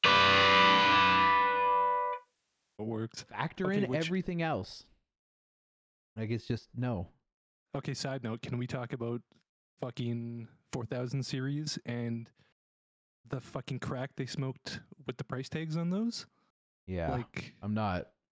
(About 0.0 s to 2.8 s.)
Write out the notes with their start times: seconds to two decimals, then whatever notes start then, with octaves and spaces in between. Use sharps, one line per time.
0.05 B4 D5